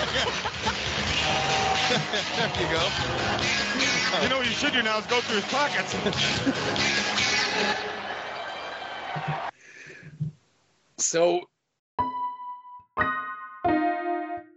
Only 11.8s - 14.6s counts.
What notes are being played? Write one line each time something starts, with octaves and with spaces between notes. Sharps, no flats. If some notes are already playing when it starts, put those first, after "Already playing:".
B5
C6 D#6 F#6 A#6
D#4 F4